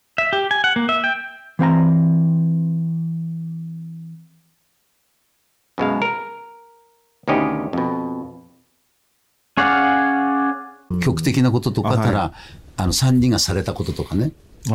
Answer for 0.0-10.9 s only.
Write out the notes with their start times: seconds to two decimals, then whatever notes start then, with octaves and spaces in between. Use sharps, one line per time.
0.18 E5
0.33 G4
0.51 G#5
0.64 F#5
0.76 A#3
0.89 E5
1.04 G5
1.59 E3 C4 F#5 A#5
5.78 F#2 B2 G#3 F5
6.02 A#4
7.28 D2 B2 D#3 C#4 G4 D#5
7.73 F2 B2
9.57 C#4 G#4 D5 F5 F#5